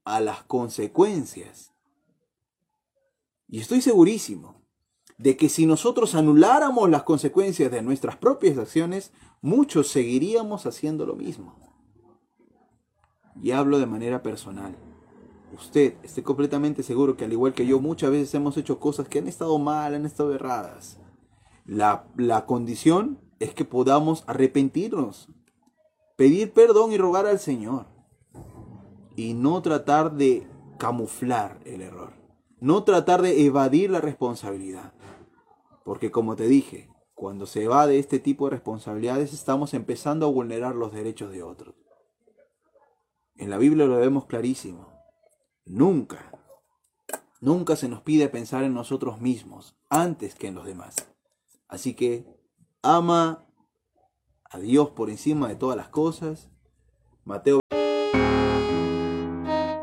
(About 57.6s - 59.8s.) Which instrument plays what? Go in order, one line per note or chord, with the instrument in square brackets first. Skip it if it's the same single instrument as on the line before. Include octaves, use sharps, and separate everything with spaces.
[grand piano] D4 [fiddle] G#4
[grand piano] D1 C4 C#7
F2 E3
[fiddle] D#4